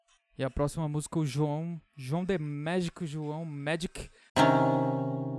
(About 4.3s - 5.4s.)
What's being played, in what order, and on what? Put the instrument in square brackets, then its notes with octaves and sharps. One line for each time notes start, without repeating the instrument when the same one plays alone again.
[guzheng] C3 D#3 C#4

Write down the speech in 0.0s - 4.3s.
E a próxima música, o João. João The Magic, João Magic